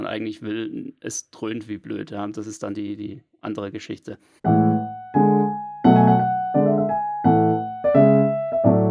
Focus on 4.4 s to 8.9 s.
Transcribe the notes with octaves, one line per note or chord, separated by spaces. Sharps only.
A2 E3 G#3 F#5
D3 G#3 G#5
B2 F#3 A3 F#5
G#5
F#5
F#5
D3 G#3 D5
E5
E5
G#5
A2 E3 A3 F#5
D5
C#3 G#3 E5
E5
A2 F#3 A3 D5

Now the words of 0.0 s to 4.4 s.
eigentlich will. Es dröhnt wie blöd. Ja. Das ist dann die, die andere Geschichte.